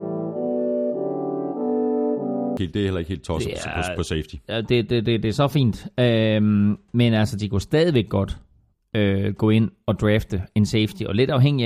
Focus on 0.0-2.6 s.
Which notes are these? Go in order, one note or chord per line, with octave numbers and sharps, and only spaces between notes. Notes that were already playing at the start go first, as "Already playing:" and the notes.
Already playing: A2 E3 G3
B3 F#4 A4 D5
D3 F#3 C#4 E4 G4
B3 D4 A4
C#3 G3 B3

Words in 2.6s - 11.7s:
helt, det er heller ikke helt tosset på, på, safety. Ja, det, det, det, det er så fint. Øhm, men altså, de kunne stadigvæk godt øh, gå ind og drafte en safety. Og lidt afhængig